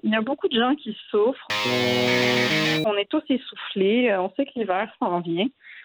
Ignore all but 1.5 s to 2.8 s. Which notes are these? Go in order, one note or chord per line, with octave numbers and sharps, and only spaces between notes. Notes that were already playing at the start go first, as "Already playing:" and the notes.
Already playing: G#2
B2
F#2
G#2
G#2
G#2 D#3
A#2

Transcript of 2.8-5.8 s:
On est tous essoufflés. Euh, on sait que l'hiver s'en vient.